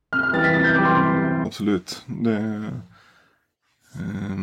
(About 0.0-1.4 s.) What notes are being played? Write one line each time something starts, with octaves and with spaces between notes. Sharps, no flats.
C3 F6
F6
E3 G3 A6
B6
C3 A6
G6
E3 G3 D6
C6
C3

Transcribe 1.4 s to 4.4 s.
absolut. Det, eh,